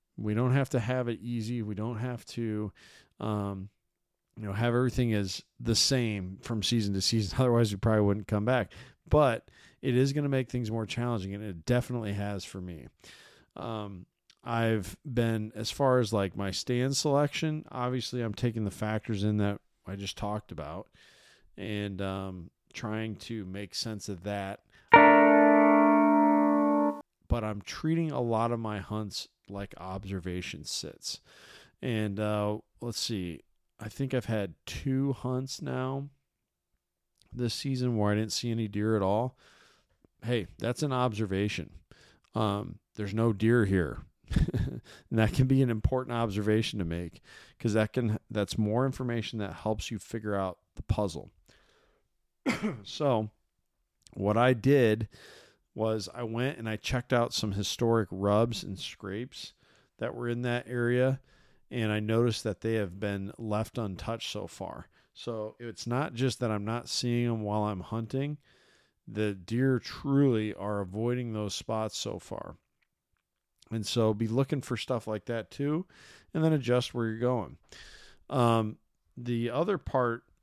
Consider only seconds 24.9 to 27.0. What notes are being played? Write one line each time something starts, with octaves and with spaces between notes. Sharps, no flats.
A3 D4 A#4